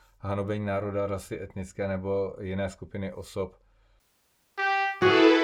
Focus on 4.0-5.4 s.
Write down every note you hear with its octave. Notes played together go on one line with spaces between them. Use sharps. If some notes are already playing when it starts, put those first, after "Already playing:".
G4
E4 F#4 G#4 A4 B4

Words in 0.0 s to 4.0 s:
hanobení národa, rasy etnické nebo jiné skupiny osob.